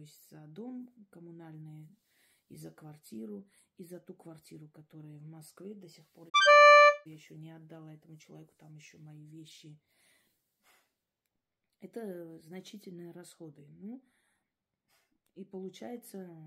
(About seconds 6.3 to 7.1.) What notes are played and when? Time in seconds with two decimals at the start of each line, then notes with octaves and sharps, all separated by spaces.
6.35 D6
6.41 G6
6.47 D5